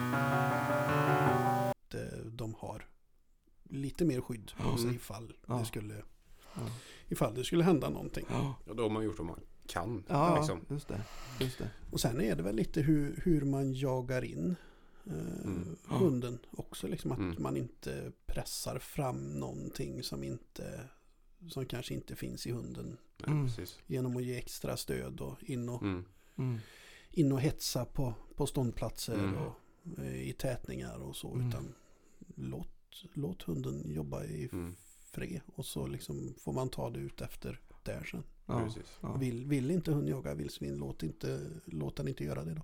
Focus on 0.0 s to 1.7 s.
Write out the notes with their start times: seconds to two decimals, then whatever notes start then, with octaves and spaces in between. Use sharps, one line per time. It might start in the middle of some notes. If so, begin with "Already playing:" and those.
Already playing: B2
0.13 C#3 C#5
0.31 C#3 F#4
0.50 C#3 D4
0.69 C#3 D4
0.88 D3 C#5
1.07 C#3 F#4
1.26 B2 G3
1.45 G3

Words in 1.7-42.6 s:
det, de har lite mer skydd på Mm. sig ifall, Ja. det skulle, Ja. ifall det skulle hända någonting. Ja. Då har man gjort vad man kan. Ja, liksom. just det. Just det. Och sen är det väl lite hur, hur man jagar in eh, Mm. Hunden också. Liksom att Mm. man inte pressar fram någonting som, inte, som kanske inte finns i hunden. Nej, Mm. Genom att ge extra stöd och in och, Mm. Mm. in och hetsa på, på ståndplatser Mm. och eh, i tätningar och så. Mm. Utan låt, låt hunden jobba i Mm. fred och så liksom får man ta det ut efter där sen. Ja. Ja. Vill, vill inte hund jaga vildsvin, låt, inte, låt den inte göra det då.